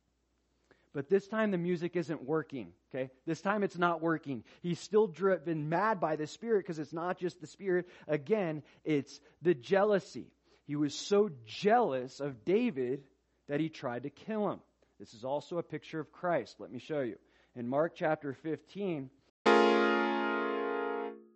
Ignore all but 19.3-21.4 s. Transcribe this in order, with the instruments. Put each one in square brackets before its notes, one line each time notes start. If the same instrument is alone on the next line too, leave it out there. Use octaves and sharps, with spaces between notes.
[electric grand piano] A3 C#4 F4 G#4 A#4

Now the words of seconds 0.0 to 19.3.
but this time the music isn't working, okay? This time it's not working. He's still driven mad by the Spirit because it's not just the Spirit. Again, it's the jealousy. He was so jealous of David that he tried to kill him. This is also a picture of Christ. Let me show you. In Mark chapter 15,